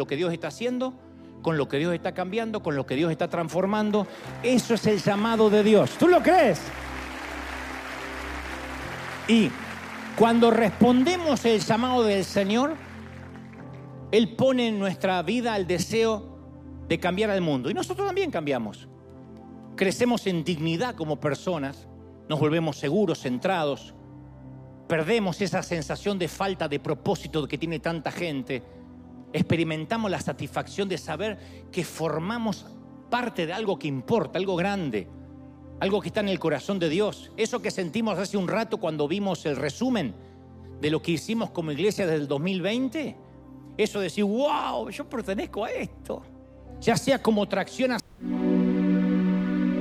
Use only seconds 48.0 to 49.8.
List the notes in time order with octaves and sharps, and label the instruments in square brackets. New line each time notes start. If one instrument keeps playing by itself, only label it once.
[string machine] F#3 B3 D4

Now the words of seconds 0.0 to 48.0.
lo que Dios está haciendo con lo que Dios está cambiando, con lo que Dios está transformando. Eso es el llamado de Dios. ¿Tú lo crees? Y cuando respondemos el llamado del Señor, Él pone en nuestra vida el deseo de cambiar al mundo. Y nosotros también cambiamos. Crecemos en dignidad como personas, nos volvemos seguros, centrados, perdemos esa sensación de falta de propósito que tiene tanta gente experimentamos la satisfacción de saber que formamos parte de algo que importa, algo grande, algo que está en el corazón de Dios. Eso que sentimos hace un rato cuando vimos el resumen de lo que hicimos como iglesia desde el 2020, eso de decir, wow, yo pertenezco a esto, ya sea como tracción a